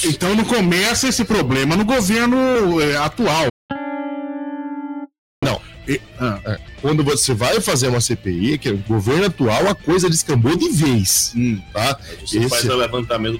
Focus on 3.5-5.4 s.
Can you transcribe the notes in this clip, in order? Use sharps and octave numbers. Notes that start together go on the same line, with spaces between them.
C#4 D4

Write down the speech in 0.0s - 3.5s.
Então não começa esse problema no governo é, atual.